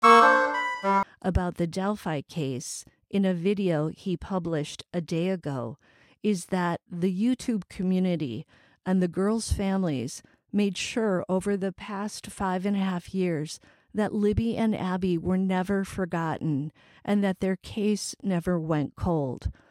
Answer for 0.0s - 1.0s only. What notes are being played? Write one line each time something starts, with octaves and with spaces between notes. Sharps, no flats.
A#3 C#6 E6
D4 C5
B5
G3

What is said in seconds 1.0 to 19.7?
about the Delphi case in a video he published a day ago is that the YouTube community and the girls' families made sure over the past five and a half years that Libby and Abby were never forgotten and that their case never went cold.